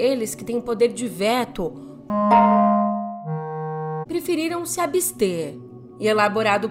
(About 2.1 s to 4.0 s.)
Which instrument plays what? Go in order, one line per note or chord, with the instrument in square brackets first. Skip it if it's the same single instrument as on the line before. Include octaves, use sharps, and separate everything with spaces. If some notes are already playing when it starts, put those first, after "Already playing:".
Already playing: [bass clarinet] G#3
[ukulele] F5 A#5
[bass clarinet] D#3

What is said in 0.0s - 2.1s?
eles que têm poder de veto,